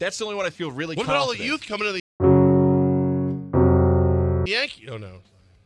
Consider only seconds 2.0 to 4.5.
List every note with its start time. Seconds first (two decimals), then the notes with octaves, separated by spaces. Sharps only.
2.20 F#2 C#3 F#3
3.53 F2 C3 F#3